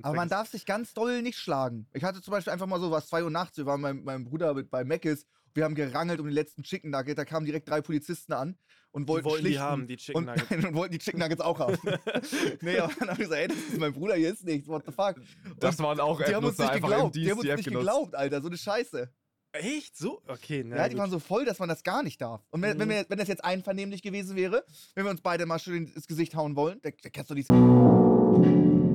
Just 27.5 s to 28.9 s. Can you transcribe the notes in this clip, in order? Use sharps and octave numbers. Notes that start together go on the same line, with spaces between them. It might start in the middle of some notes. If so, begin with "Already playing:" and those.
Already playing: B1 B2 B3
A#3
B1 B2 B3
A#3
G#3
F1 F2 D3 F#3
D3